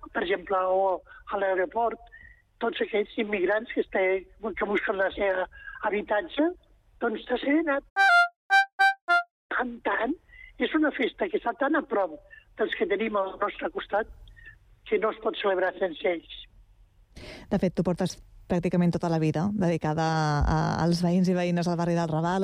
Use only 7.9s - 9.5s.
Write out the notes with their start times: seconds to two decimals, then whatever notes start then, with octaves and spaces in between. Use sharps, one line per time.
7.98 G5
8.09 F5
8.51 G5
8.80 G5
9.09 F5